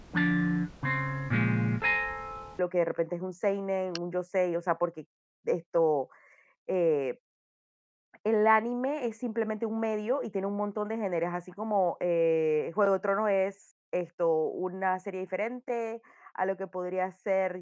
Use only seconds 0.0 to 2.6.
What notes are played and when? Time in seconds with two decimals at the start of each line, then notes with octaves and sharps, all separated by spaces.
0.13 D3 F3 D4 A5
0.83 C#3 C4
1.30 A#2 C#3 F3 G#3
1.82 A4 C5 G#5 A#5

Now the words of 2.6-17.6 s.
lo que de repente es un seinen, un yosei, o sea, porque esto, eh, el anime es simplemente un medio y tiene un montón de géneros, así como eh, Juego de Tronos es esto, una serie diferente a lo que podría ser,